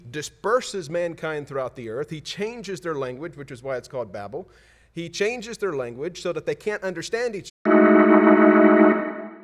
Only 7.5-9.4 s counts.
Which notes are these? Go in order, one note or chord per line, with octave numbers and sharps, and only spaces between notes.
G#3 A3 D#4 E4 F#4